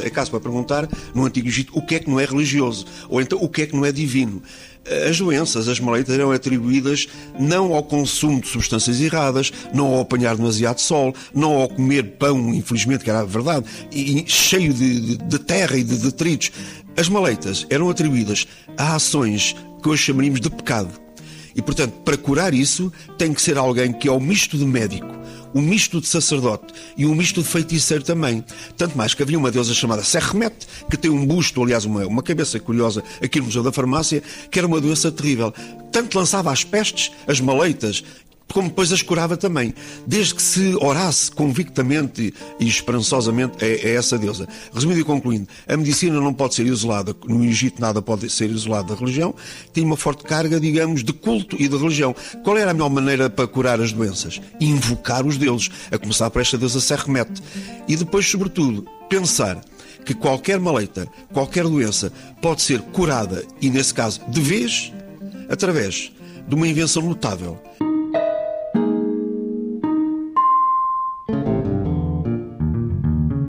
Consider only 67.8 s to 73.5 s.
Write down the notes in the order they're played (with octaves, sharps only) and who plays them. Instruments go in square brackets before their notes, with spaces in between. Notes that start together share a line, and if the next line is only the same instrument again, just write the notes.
[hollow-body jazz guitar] D#4
B4 D#5 E5
G#3 A#3 D#4 G#4
D#4
[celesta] C6
[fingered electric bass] C#3 A3
A1 A2 C3
B1 G2
E2 D3
A#2
[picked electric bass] D#2
A#2
F#1
D#2
C#3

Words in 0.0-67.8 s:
É caso para perguntar, no Antigo Egito, o que é que não é religioso? Ou então, o que é que não é divino? As doenças, as maleitas, eram atribuídas não ao consumo de substâncias erradas, não ao apanhar demasiado sol, não ao comer pão, infelizmente, que era a verdade, e cheio de, de, de terra e de detritos. As maleitas eram atribuídas a ações que hoje chamaríamos de pecado. E, portanto, para curar isso, tem que ser alguém que é o misto de médico, um misto de sacerdote e um misto de feiticeiro também. Tanto mais que havia uma deusa chamada Serremet, que tem um busto, aliás, uma, uma cabeça curiosa aqui no Museu da Farmácia, que era uma doença terrível. Tanto lançava as pestes, as maleitas como depois as curava também, desde que se orasse convictamente e esperançosamente a, a, essa deusa. Resumindo e concluindo, a medicina não pode ser isolada, no Egito nada pode ser isolado da religião, tem uma forte carga, digamos, de culto e de religião. Qual era a melhor maneira para curar as doenças? Invocar os deuses, a começar por esta deusa Serremet. E depois, sobretudo, pensar que qualquer maleita, qualquer doença pode ser curada, e nesse caso, de vez, através de uma invenção notável